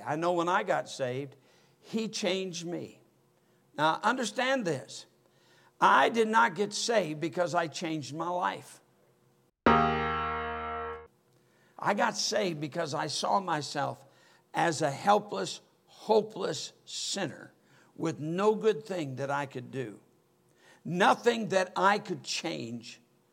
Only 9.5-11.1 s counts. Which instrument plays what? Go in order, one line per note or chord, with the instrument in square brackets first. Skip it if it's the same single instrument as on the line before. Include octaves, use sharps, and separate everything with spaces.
[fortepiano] D#2 A#3 G4 G#4 A#5 D#6